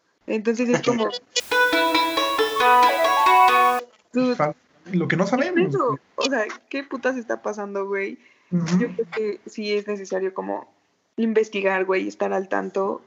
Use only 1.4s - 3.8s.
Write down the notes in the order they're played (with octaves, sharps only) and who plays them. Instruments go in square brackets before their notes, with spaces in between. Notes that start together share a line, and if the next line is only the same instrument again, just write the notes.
[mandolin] B4
E4
E4
C#5
A4
[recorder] C#6
[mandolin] B3 [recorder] B5
[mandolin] E4
[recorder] C#5
E5
[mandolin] C#5 [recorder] F#5
[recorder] A5
[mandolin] F#4 [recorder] B5
[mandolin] B3 [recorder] C#6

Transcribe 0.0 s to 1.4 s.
Entonces es como,